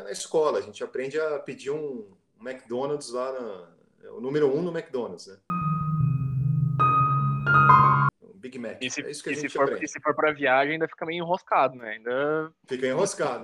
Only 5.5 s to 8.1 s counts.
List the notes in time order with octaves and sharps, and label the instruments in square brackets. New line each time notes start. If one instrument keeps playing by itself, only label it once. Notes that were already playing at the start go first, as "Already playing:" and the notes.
Already playing: [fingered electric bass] F3 [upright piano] D#6
[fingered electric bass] D#3
D#3
C3
C3
D#3
C3
[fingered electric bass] C#4 [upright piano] D#6
[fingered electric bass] C#3
G#3
C#3
[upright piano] F6
D#6
[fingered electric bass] G#3
[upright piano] C6
[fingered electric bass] C#3
[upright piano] C#6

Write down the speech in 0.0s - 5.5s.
na escola. A gente aprende a pedir um, McDonald's lá, na, o número um no McDonald's, né?